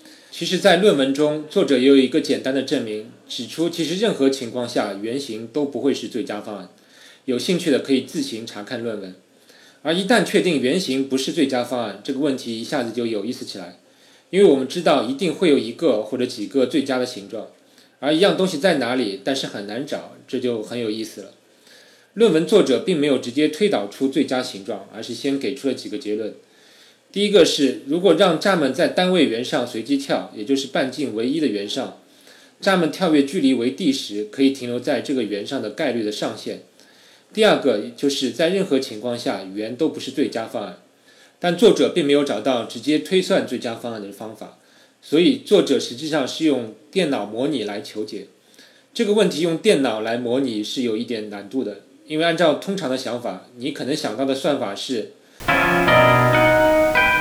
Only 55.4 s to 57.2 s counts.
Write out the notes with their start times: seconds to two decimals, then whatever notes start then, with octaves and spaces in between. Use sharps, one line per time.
55.48 F3 B3 C#4 E4 F4
55.87 B2 D4 E4 A#4 D5 D#5
56.33 D#4 F#5
56.95 B4 G5